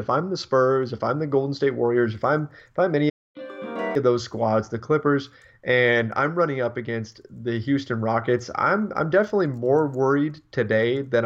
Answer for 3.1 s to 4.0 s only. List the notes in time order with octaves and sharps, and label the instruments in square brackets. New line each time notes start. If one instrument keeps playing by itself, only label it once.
[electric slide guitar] D4 D5 [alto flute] C5
[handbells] G4 D6
[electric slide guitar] G#3 C#4 D#4 [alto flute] A#3 [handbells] D6 G6
[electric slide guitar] G3 G4 A#5 [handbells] D#4 E5 F#5 [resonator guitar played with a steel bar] B4 C#5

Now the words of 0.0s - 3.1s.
if I'm the Spurs, if I'm the Golden State Warriors, if I'm if I'm any